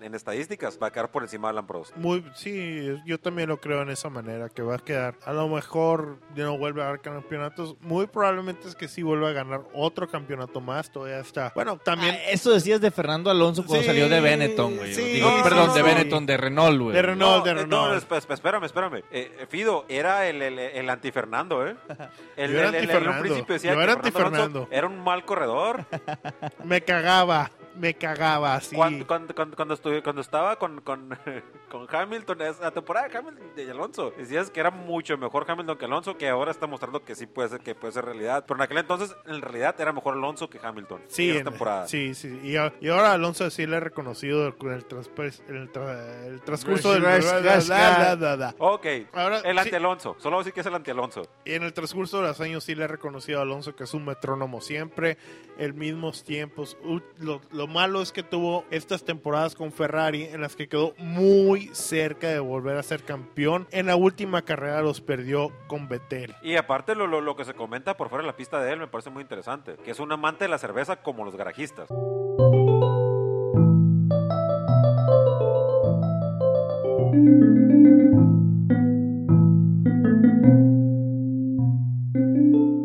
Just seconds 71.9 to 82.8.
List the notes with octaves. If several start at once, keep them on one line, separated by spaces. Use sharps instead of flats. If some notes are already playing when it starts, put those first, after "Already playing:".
Already playing: B2 F#4 G4 D5
B2 C5
G4
A4
B4
A2 E3
D5
E5
D5
B2 E5
D5
E5
C5
D5
B4
A4
B4
C5
A2 E3 D5
E5
D5
C5
D5
D5
G4
B2 F#4
D4
C4
A3
C4
D4
C4
C4
A2 E3
B3
A2 E3
B3
A3
B3
B2 C4
B2
C4
D4
A4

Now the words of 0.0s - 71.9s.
en estadísticas va a quedar por encima de Alan Prost. Muy, sí, yo también lo creo en esa manera, que va a quedar. A lo mejor ya no vuelve a dar campeonatos. Muy probablemente es que sí vuelva a ganar otro campeonato más. Todavía está. Bueno, también Ah, eso decías de Fernando Alonso cuando Sí, salió de Benetton, güey. sí, Digo, sí, perdón, de sí. Benetton, de Renault, güey. De Renault. de eh, Renault. esp- esp- espérame, espérame. Eh, eh, Fido era el, el, el anti-Fernando, ¿eh? El, Yo era el- el- en un principio decía Yo que era Fernando Alonso anti-Fernando. era un mal corredor. me cagaba. Me cagaba así. Cuando, cuando, cuando, cuando estuve- cuando estaba con, con, con Hamilton, la temporada de Hamilton y Alonso, decías que era mucho mejor Hamilton que Alonso, que ahora está mostrando que sí puede ser, que puede ser realidad. Pero en aquel entonces, en realidad, era mejor Alonso que Hamilton. Sí, en temporada. sí, sí. Y, y ahora Alonso sí le he reconocido con el, el, tra- el transcurso del... Ok, Ahora, el sí. anti-Alonso. Solo decir que es el anti-Alonso. Y en el transcurso de los años sí le he reconocido a Alonso que es un metrónomo siempre, en mismos tiempos. Lo, lo malo es que tuvo estas temporadas con Ferrari en las que quedó muy cerca de volver a ser campeón. En la última carrera los perdió con Vettel. Y aparte, lo, lo, lo que se comenta por fuera de la pista de él me parece muy interesante. Que es un amante de la cerveza como los garajistas.